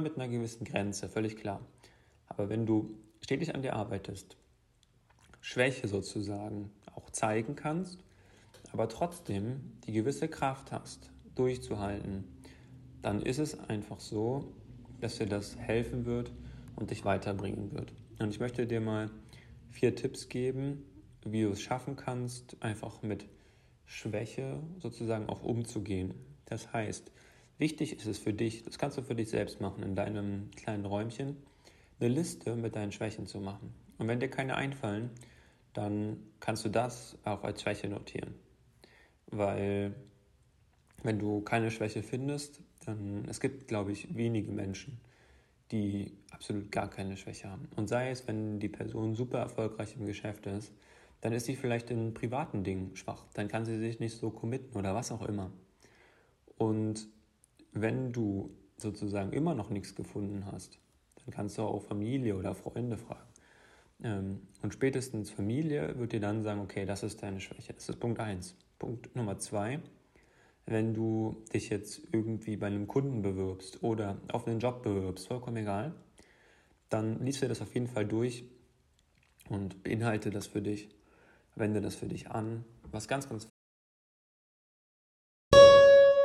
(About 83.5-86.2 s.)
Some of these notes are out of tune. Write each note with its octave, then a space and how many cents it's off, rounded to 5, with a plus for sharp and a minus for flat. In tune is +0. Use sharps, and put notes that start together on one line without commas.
C#5 +10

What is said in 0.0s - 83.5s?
mit einer gewissen Grenze, völlig klar. Aber wenn du stetig an dir arbeitest, Schwäche sozusagen auch zeigen kannst, aber trotzdem die gewisse Kraft hast, durchzuhalten, dann ist es einfach so, dass dir das helfen wird und dich weiterbringen wird. Und ich möchte dir mal vier Tipps geben, wie du es schaffen kannst, einfach mit Schwäche sozusagen auch umzugehen. Das heißt, wichtig ist es für dich, das kannst du für dich selbst machen, in deinem kleinen Räumchen, eine Liste mit deinen Schwächen zu machen. Und wenn dir keine einfallen, dann kannst du das auch als Schwäche notieren. Weil wenn du keine Schwäche findest, dann es gibt, glaube ich, wenige Menschen, die absolut gar keine Schwäche haben. Und sei es, wenn die Person super erfolgreich im Geschäft ist, dann ist sie vielleicht in privaten Dingen schwach. Dann kann sie sich nicht so committen oder was auch immer. Und wenn du sozusagen immer noch nichts gefunden hast, dann kannst du auch Familie oder Freunde fragen. Ähm, und spätestens Familie wird dir dann sagen, okay, das ist deine Schwäche. Das ist Punkt 1. Punkt Nummer 2 wenn du dich jetzt irgendwie bei einem Kunden bewirbst oder auf einen Job bewirbst, vollkommen egal, dann liest dir das auf jeden Fall durch und beinhalte das für dich, wende das für dich an, was ganz, ganz